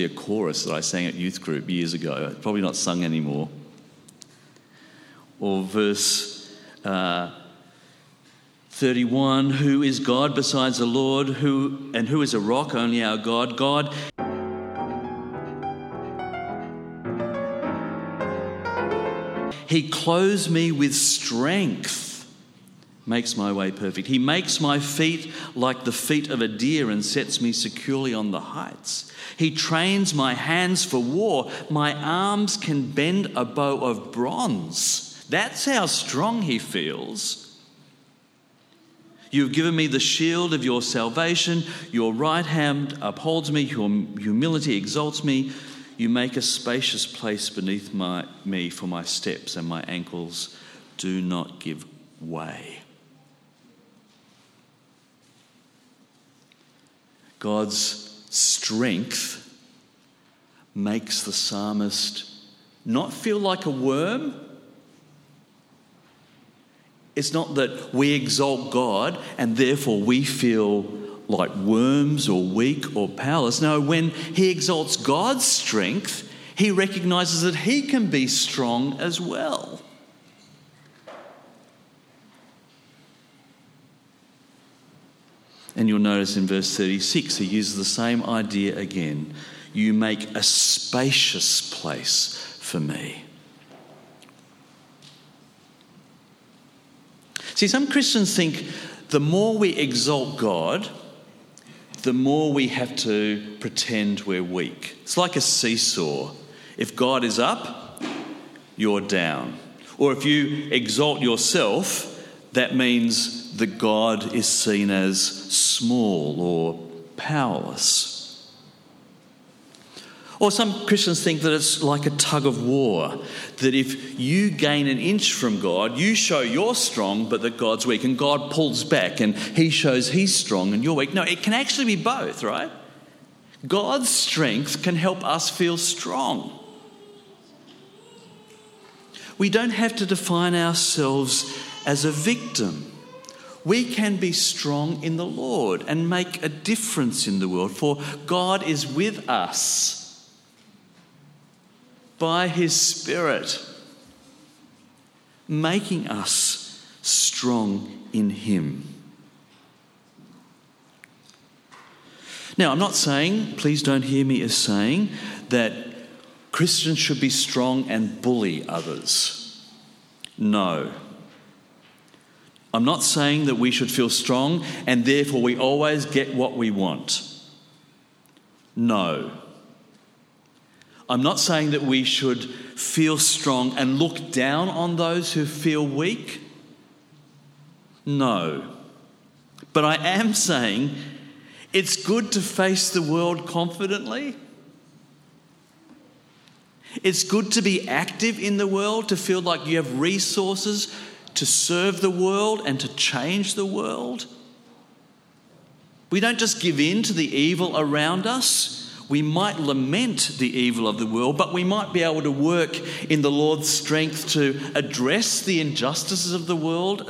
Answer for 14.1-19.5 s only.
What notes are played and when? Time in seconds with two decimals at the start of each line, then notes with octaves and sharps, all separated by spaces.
14.18 F#2 D#3 F#3 A3 C4 G5
14.75 E2 B2 F#3 A#3 D#4 G5
14.91 G5
15.04 G#5
15.33 D3 G3 B3 E4
15.63 G5
15.91 E2 B2 F#3 B3 E4
16.19 F#5
16.33 F5
16.48 E3 G#3 B3
17.05 A#2 F3 A3 C4
17.20 D5
17.34 C#5
17.62 G2 E3 A3 C4 D#4
18.19 F#2 D#3 G#3 C5
18.65 A#4
18.77 E3 G#3 C#4 F4 B4
18.91 A4
19.06 C5
19.34 A3 C#4 F4